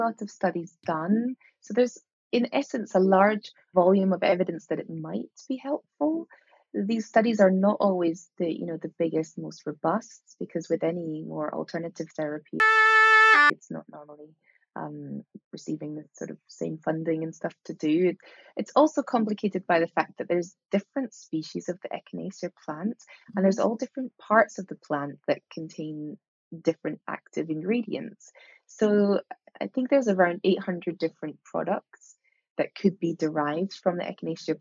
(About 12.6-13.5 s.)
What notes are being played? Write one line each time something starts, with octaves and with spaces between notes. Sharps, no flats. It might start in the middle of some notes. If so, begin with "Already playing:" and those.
Already playing: A4
D4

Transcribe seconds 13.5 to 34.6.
it's not normally um, receiving the sort of same funding and stuff to do. It's also complicated by the fact that there's different species of the echinacea plant, and there's mm-hmm. all different parts of the plant that contain different active ingredients. So I think there's around 800 different products that could be derived from the echinacea